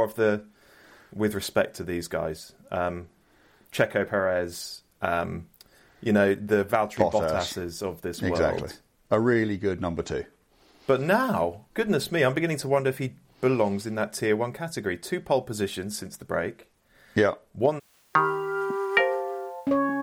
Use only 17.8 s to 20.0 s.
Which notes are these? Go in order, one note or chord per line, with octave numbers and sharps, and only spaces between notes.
D#3 G4 B5 F6
A#4 C5 F5 A5
C#4 C#5